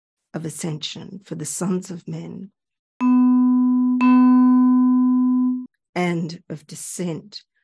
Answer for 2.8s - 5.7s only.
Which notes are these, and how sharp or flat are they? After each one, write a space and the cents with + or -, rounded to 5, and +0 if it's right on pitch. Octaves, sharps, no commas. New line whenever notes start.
B3 +25
B3 +35